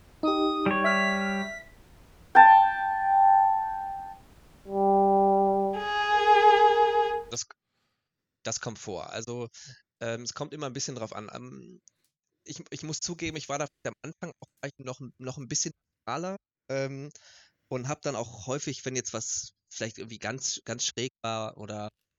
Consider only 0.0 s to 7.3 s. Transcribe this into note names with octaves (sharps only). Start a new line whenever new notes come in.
D#4 G4 D#6
G3 C#5
E5 F6 B6
G5 A5
G3
G#4
A#4